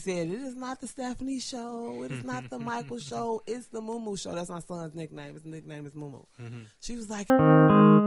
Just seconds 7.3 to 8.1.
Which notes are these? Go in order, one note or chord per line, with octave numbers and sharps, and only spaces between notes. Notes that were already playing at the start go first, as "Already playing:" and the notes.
Already playing: C4
D#3
G#3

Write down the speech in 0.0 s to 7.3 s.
said, "It is not the Stephanie show. It is not the Michael show. It's the Moo show." That's my son's nickname. His nickname is Moo Mm-hmm. She was like,